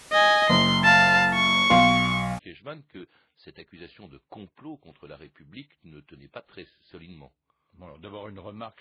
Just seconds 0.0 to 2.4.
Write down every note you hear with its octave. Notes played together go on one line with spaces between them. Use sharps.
D#5 G#5
F#1 C6
F5 A5
C#6
B1 F5 C6